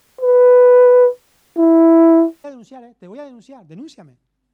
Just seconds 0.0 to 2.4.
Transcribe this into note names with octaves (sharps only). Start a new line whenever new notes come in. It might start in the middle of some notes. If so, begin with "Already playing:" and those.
B4
E4